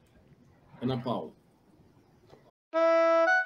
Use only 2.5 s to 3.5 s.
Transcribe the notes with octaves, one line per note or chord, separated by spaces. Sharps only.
E4
F#5